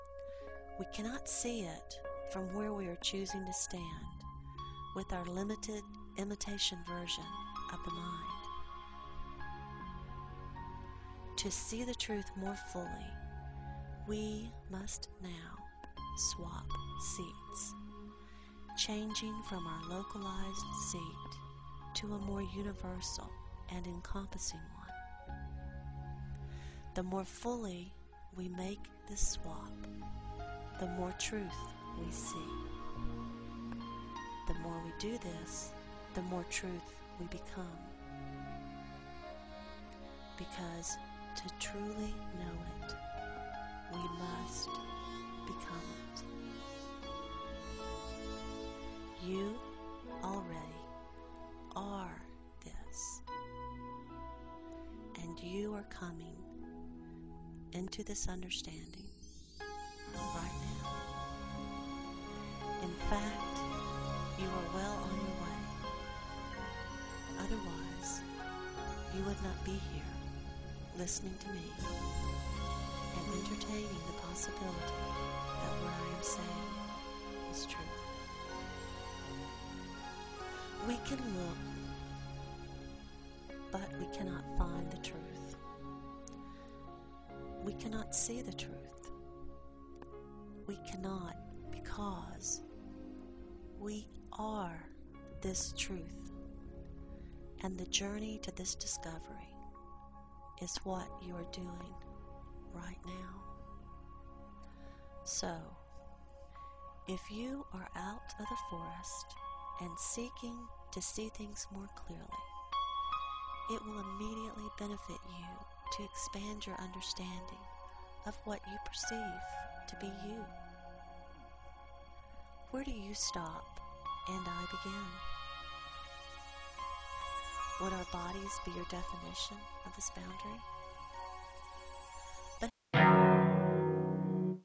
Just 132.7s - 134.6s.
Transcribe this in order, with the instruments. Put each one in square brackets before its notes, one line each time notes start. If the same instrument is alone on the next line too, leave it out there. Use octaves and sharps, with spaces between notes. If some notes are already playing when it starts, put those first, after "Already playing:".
[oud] F#2 D#3 E3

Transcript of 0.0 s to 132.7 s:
We cannot see it from where we are choosing to stand with our limited imitation version of the mind. To see the truth more fully, we must now swap seats, changing from our localized seat to a more universal and encompassing one. The more fully we make this swap, the more truth we see. The more we do this, the more truth we become. Because to truly know it, we must become it. You already are this. And you are coming into this understanding right now. In fact, you are well on your way. Otherwise, you would not be here listening to me and entertaining the possibility that what I am saying is true. We can look, but we cannot find the truth. We cannot see the truth we cannot because We are this truth, and the journey to this discovery is what you are doing right now. So, if you are out of the forest and seeking to see things more clearly, it will immediately benefit you to expand your understanding of what you perceive to be you. Where do you stop and I begin? Would our bodies be your definition of this boundary? But